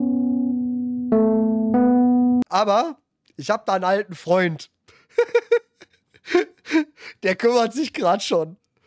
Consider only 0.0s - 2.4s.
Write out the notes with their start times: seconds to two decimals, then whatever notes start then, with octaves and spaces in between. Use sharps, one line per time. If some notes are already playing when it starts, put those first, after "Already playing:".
Already playing: B3 C#4
1.12 A3
1.74 B3